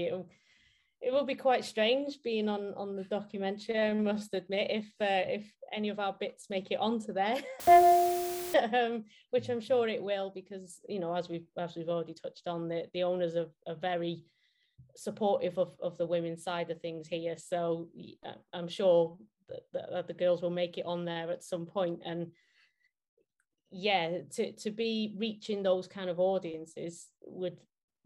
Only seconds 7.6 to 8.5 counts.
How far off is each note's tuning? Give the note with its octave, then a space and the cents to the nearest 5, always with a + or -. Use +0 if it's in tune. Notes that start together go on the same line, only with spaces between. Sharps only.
F4 +40 F5 +0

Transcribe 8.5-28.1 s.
um, which I'm sure it will, because you know, as we've as we've already touched on, the the owners are, are very supportive of, of the women's side of things here. So I'm sure that, that the girls will make it on there at some point. And yeah, to, to be reaching those kind of audiences would